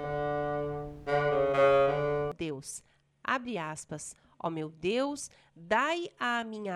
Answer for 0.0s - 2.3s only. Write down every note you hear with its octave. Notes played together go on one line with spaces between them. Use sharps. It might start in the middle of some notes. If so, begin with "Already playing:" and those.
Already playing: D3
D3
C#3
C#3
D3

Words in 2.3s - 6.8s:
Deus. Abre aspas. Ó meu Deus, dai à minha